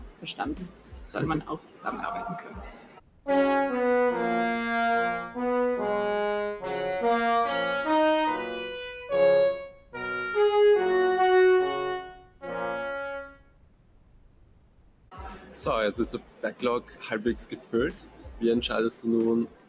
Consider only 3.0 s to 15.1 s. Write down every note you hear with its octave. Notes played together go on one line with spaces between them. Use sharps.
G#2 F#3 C#4
B3
F#2 F3 A#3
A#2 F3
B3
B2 F#3 G#3
F#2 C#3 F3 F#3
A#3
A#2 F3 C#4
D#4
A#2 F#3 B4
F#2 C#3 F3 C#5
B2 F#3 A#4
G#4
A#2 F#3 F#4
F#4
F#2 C#3 F#3 F#4
A#2 F3 C#4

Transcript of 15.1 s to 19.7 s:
So, jetzt ist der Backlog halbwegs gefüllt. Wie entscheidest du nun,